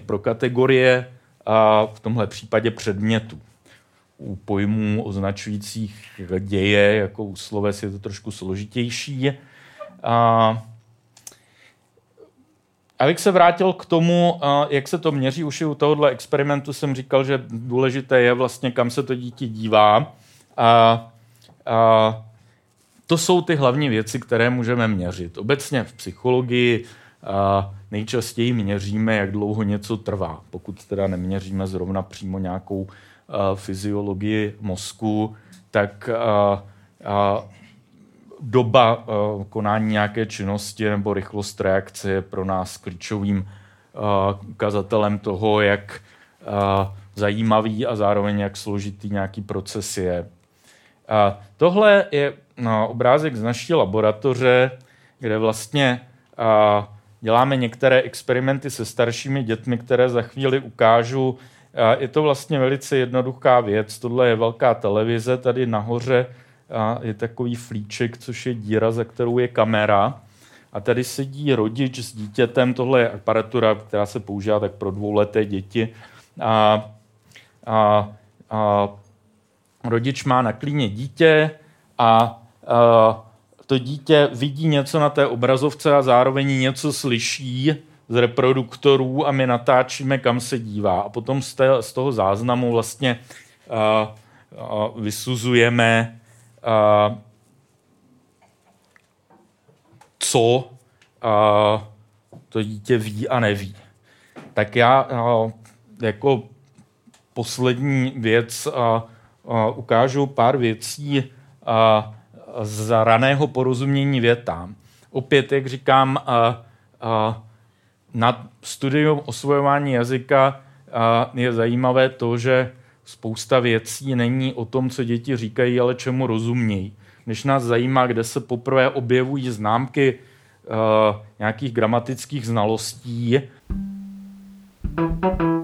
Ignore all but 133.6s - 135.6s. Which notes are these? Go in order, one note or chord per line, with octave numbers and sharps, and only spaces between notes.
G3
D3
E3
E3
F#3
D3
E3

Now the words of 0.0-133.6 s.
pro kategorie v tomhle případě předmětu. U pojmů označujících děje, jako u sloves, je to trošku složitější. A Abych se vrátil k tomu, jak se to měří, už i u tohohle experimentu jsem říkal, že důležité je vlastně, kam se to dítě dívá. A, a to jsou ty hlavní věci, které můžeme měřit. Obecně v psychologii a nejčastěji měříme, jak dlouho něco trvá. Pokud teda neměříme zrovna přímo nějakou a, fyziologii mozku, tak a, a, doba uh, konání nějaké činnosti nebo rychlost reakce je pro nás klíčovým uh, ukazatelem toho, jak uh, zajímavý a zároveň jak složitý nějaký proces je. Tohle je no, obrázek z naší laboratoře, kde vlastně děláme některé experimenty se staršími dětmi, které za chvíli ukážu. Je to vlastně velice jednoduchá věc. Tohle je velká televize tady nahoře a je takový flíček, což je díra, za kterou je kamera. A tady sedí rodič s dítětem, tohle je aparatura, která se používá tak pro dvouleté děti. A, a, a rodič má na klíně dítě a, a to dítě vidí něco na té obrazovce a zároveň něco slyší z reproduktorů a my natáčíme, kam se dívá. A potom z, té, z toho záznamu vlastně a vysuzujeme, co to dítě ví a neví. Tak já jako poslední věc ukážu pár věcí z raného porozumění větám. Opět, jak říkám, na studium osvojování jazyka je zajímavé to, že spousta věcí není o tom, co děti říkají, ale čemu rozumějí. Když nás zajímá, kde se poprvé objevují známky uh, nějakých gramatických znalostí,